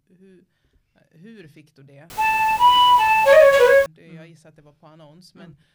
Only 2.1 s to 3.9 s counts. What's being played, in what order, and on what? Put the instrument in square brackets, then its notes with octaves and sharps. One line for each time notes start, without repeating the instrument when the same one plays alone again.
[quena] A5
B5
A5
C#5
D#5
C#5
C#5
B4
C#5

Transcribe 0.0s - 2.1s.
Hur, hur, fick du det?